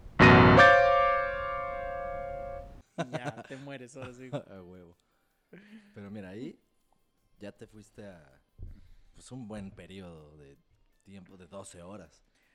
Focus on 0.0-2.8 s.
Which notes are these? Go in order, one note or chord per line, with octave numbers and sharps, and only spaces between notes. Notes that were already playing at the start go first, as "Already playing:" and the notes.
A1 F#2 B2 A#6 D#7
C5 C#5 F5 D6 G6 A6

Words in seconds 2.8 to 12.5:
y ya te mueres ahora sí. A huevo. Pero mira, ahí ya te fuiste a pues un buen periodo de tiempo de 12 horas.